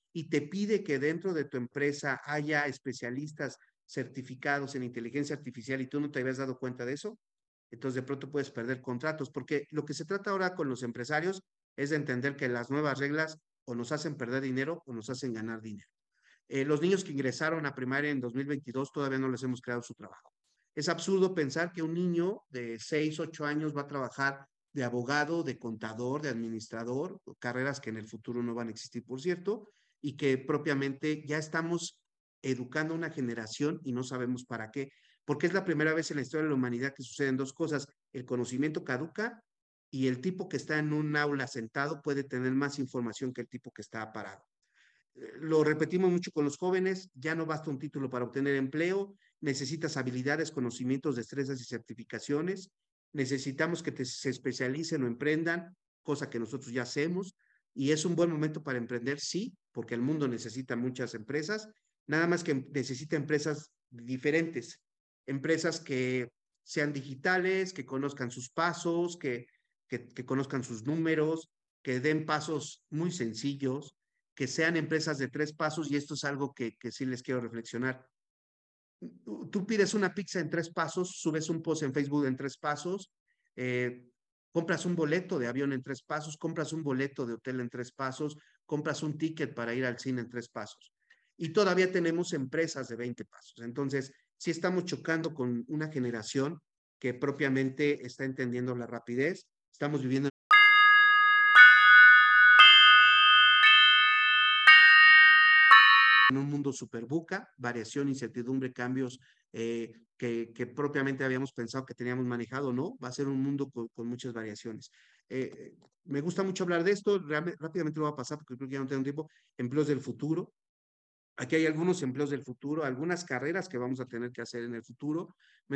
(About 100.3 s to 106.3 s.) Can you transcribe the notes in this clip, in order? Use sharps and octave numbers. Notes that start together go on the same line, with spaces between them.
D#6 G#6 C7
D#6 F#6 A6 C#7
D#6 G6 C7 E7 G7
A6 C#7 E7 G7
D#6 G6 A#6 C#7 F7
C#6 E6 A6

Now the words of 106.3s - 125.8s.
en un mundo superbuca, variación, incertidumbre, cambios eh, que, que, propiamente habíamos pensado que teníamos manejado, ¿no? Va a ser un mundo con, muchas variaciones. Eh, me gusta mucho hablar de esto, rápidamente lo voy a pasar porque creo que ya no tengo tiempo. Empleos del futuro. Aquí hay algunos empleos del futuro, algunas carreras que vamos a tener que hacer en el futuro. Me